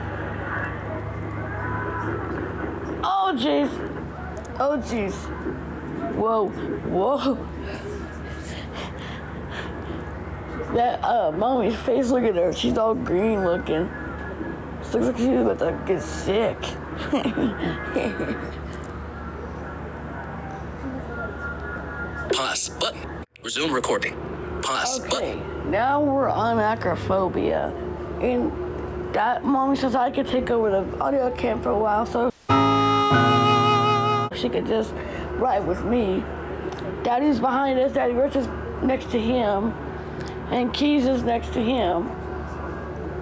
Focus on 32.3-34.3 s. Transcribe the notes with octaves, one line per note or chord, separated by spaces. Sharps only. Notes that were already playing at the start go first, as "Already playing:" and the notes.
A1 G#4 A#5 E6
G#1 A#2 F#6